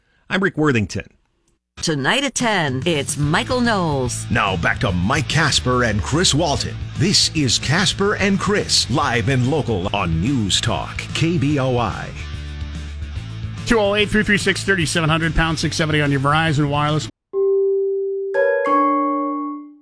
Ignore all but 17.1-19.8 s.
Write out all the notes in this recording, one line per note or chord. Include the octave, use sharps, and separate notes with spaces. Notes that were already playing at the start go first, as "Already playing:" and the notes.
G4
A#4 B4 C#5 A5 G#6
D4 C#6 C7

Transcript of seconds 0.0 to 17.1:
I'm Rick Worthington. Tonight at 10, it's Michael Knowles. Now back to Mike Casper and Chris Walton. This is Casper and Chris, live and local on News Talk, KBOI. 208 336 3700 pound 670 on your Verizon Wireless.